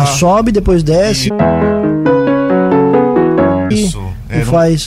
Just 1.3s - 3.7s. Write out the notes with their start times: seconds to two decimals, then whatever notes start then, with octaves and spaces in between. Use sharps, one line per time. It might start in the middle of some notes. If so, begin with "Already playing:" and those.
Already playing: G#3
1.39 E2 E5
1.61 G#3
1.83 D#3
2.05 C#3 B4
2.27 C#4
2.50 F#3
2.71 C#3 A4
2.93 B3 G#4
3.16 E3 F#4
3.38 F#2 C#5